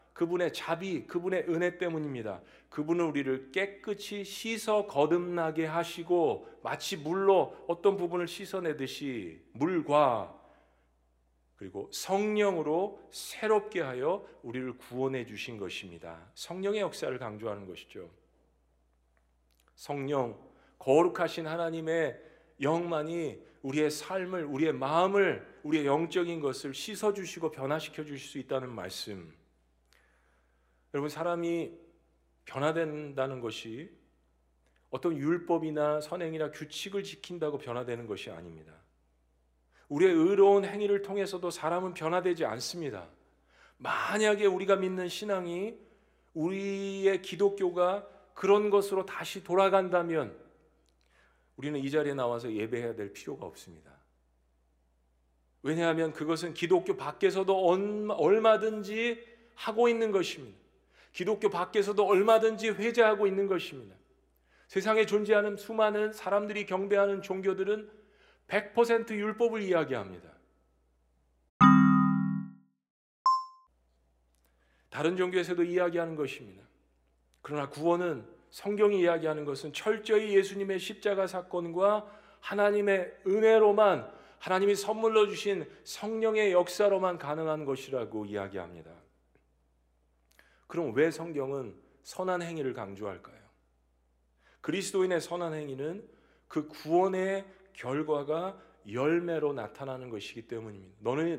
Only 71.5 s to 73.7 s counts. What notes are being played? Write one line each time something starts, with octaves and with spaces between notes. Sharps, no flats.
D#3 G3 C4 D#6
C6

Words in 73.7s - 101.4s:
다른 종교에서도 이야기하는 것입니다. 그러나 구원은 성경이 이야기하는 것은 철저히 예수님의 십자가 사건과 하나님의 은혜로만 하나님이 선물로 주신 성령의 역사로만 가능한 것이라고 이야기합니다. 그럼 왜 성경은 선한 행위를 강조할까요? 그리스도인의 선한 행위는 그 구원의 결과가 열매로 나타나는 것이기 때문입니다. 너는,